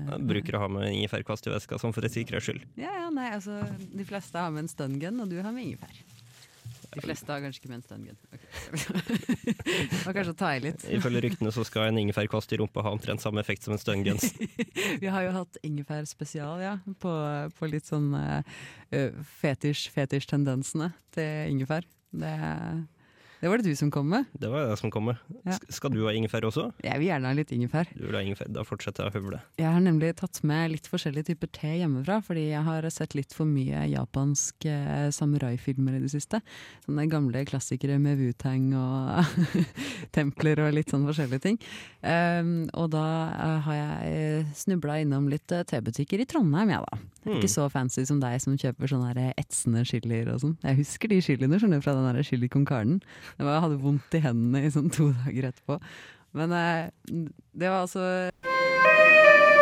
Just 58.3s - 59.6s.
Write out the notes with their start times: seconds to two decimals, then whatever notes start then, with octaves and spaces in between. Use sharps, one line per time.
58.46 C5
58.85 D#5
59.25 D5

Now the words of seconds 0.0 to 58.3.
Jeg bruker å ha med ingefærkvast i veska, sånn for sikkerhets skyld. Ja, ja, nei, altså, de fleste har med en stungun, og du har med ingefær. De fleste har kanskje ikke med en stungun. Okay. Det kanskje ta i litt. Ifølge ryktene så skal en ingefærkvast i rumpa ha omtrent samme effekt som en stungun. Vi har jo hatt ingefær spesial, ja, på, på litt sånn uh, fetisj, fetisj-tendensene til ingefær. Det, det var det du som kom med. Det var det som kom med. Ja. Skal du ha ingefær også? Jeg vil gjerne ha litt ingefær. Du vil ha ingefær, Da fortsetter jeg å høvle. Jeg har nemlig tatt med litt forskjellige typer te hjemmefra, fordi jeg har sett litt for mye japanske eh, samuraifilmer i det siste. Sånne gamle klassikere med Wu-Tang og templer og litt sånn forskjellige ting. Um, og da eh, har jeg snubla innom litt eh, tebutikker i Trondheim, jeg da. Hmm. Ikke så fancy som deg som kjøper sånne her etsende chilier og sånn. Jeg husker de chiliene skjønner fra den chili con carnen. Det var- Jeg hadde vondt i hendene i sånn to dager etterpå. Men eh, det var altså